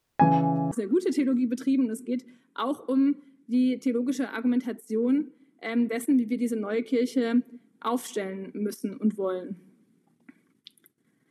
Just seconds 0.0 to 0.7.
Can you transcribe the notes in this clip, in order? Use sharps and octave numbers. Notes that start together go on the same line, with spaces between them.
C#3 E3 G#5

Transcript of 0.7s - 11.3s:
sehr gute Theologie betrieben. Und es geht auch um die theologische Argumentation ähm, dessen, wie wir diese neue Kirche aufstellen müssen und wollen.